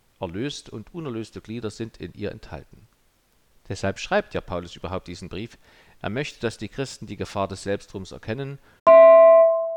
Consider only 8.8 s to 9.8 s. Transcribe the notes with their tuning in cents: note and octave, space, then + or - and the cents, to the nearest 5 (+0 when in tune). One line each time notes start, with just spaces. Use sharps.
E5 +0 C6 +0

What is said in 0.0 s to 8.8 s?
Erlöste und unerlöste Glieder sind in ihr enthalten. Deshalb schreibt ja Paulus überhaupt diesen Brief. Er möchte, dass die Christen die Gefahr des Selbstrums erkennen